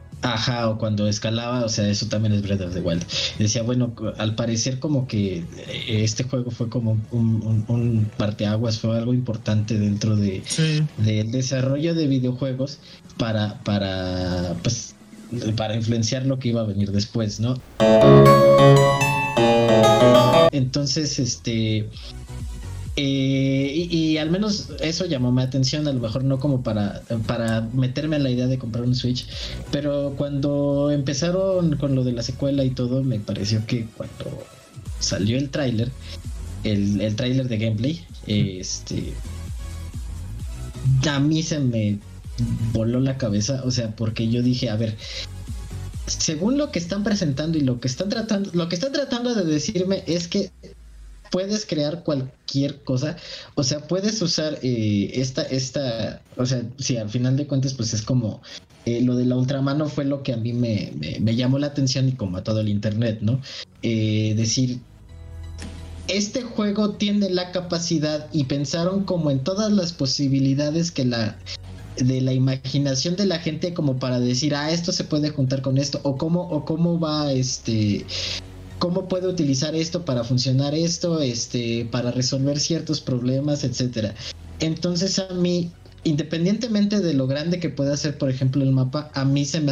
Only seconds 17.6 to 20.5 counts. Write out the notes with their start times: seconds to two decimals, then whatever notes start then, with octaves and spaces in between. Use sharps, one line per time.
17.80 A2
18.01 C#2
18.26 C#5
18.58 C#3
18.77 B5
19.01 A5
19.37 A#2
19.69 A2
19.83 G#4
20.01 B2
20.15 D4
20.33 E3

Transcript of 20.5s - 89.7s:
Entonces, este y, al menos eso llamó mi atención, a lo mejor no como para, para meterme a la idea de comprar un Switch, pero cuando empezaron con lo de la secuela y todo, me pareció que cuando salió el tráiler, el, el tráiler de gameplay, este, a mí se me voló la cabeza, o sea, porque yo dije, a ver, según lo que están presentando y lo que están tratando, lo que están tratando de decirme es que puedes crear cualquier cosa, o sea, puedes usar eh, esta, esta, o sea, si al final de cuentas, pues es como eh, lo de la ultramano fue lo que a mí me, me, llamó la atención y como a todo el internet, ¿no? Eh, decir, este juego tiene la capacidad y pensaron como en todas las posibilidades que la de la imaginación de la gente como para decir ah esto se puede juntar con esto o cómo o cómo va este cómo puedo utilizar esto para funcionar esto, este, para resolver ciertos problemas, etcétera. Entonces a mí, independientemente de lo grande que pueda ser, por ejemplo, el mapa, a mí se me